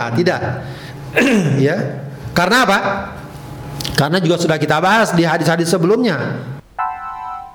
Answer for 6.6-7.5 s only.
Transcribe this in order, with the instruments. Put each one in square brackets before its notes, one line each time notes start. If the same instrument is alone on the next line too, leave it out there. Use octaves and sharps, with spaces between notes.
[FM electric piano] F#5 G5 A5 B5 C6 E6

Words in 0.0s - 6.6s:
Ah, tidak. ya, karena apa? Karena juga sudah kita bahas di hadis-hadis sebelumnya.